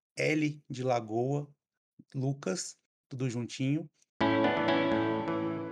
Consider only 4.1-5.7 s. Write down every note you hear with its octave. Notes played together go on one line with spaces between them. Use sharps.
A2 C#4 E4
B3 D4
E3
C#4 E4
A2
E3